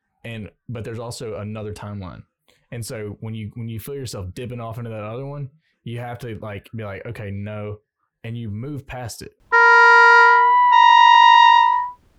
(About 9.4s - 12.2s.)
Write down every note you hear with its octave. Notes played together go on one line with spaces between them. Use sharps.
A#4 B5
A#5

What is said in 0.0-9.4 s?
and but there's also another timeline. And so when you when you feel yourself dipping off into that other one, you have to like be like, okay, no, and you move past it.